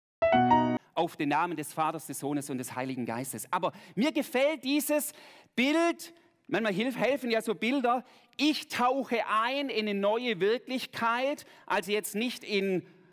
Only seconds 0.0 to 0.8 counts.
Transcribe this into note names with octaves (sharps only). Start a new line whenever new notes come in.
E5
B2 F#5
D#4 A#5